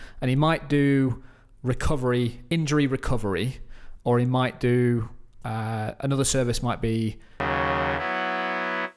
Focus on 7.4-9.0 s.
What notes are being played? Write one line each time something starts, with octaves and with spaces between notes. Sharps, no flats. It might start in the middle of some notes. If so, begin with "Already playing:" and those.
Already playing: D#2 C#3 F#3
F#3 B3 E4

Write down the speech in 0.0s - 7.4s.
and he might do recovery, injury recovery, or he might do uh, another service might be